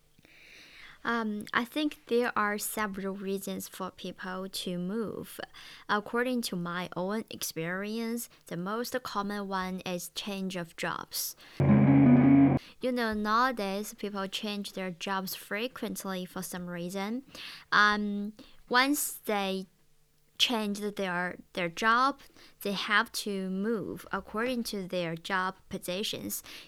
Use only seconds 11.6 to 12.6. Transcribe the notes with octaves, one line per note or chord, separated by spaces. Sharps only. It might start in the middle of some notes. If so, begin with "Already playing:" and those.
Already playing: F2 C#3
G#3
C#4
B3
B3
C#4